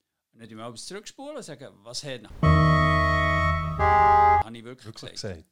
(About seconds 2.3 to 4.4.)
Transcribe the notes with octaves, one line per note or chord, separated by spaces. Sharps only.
E2 D#3 D#5 E5 C#6
E2 G#3 G4 G#4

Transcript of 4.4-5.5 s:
ich wirklich, wirklich gesagt?